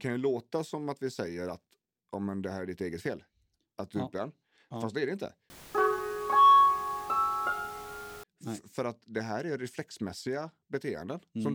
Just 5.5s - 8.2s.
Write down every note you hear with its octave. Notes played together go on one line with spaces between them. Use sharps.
F#4 G#4
G#5 C#6
E6
F5